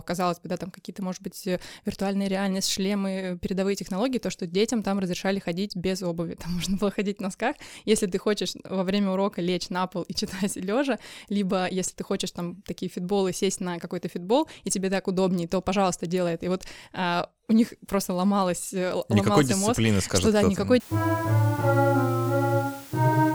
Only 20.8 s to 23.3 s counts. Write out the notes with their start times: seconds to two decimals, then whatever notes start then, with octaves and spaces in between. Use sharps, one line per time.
20.91 G#2 E4
21.25 A2 D4
21.58 A#2 C#4
21.92 C4
22.26 C#4
22.93 B2 D#4
23.05 C#3
23.11 C3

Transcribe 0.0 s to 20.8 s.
Казалось бы, да, там какие-то, может быть, э, виртуальная реальность, шлемы, передовые технологии, то, что детям там разрешали ходить без обуви, там можно было ходить в носках. Если ты хочешь во время урока лечь на пол и читать лежа, либо если ты хочешь там такие фитболы сесть на какой-то фитбол, и тебе так удобнее, то, пожалуйста, делай это. И вот а, у них просто ломалась, э, никакой дисциплины, мозг, скажет что да, никакой